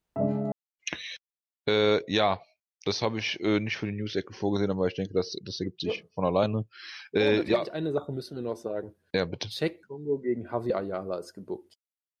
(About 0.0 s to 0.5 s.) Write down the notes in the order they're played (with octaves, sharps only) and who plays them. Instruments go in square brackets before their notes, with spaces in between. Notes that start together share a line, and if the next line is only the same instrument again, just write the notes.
[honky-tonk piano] C#3 G#3 D4 E5